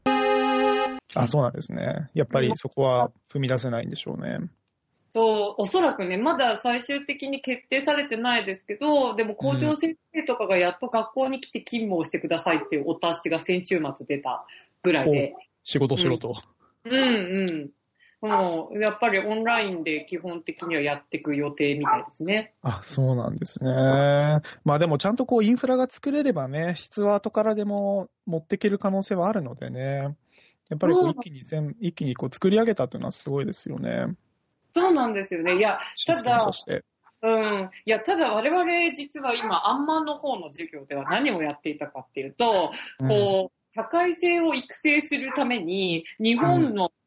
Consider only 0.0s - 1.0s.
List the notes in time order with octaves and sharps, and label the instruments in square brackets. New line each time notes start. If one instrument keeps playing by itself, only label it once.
[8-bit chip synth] C4 G#4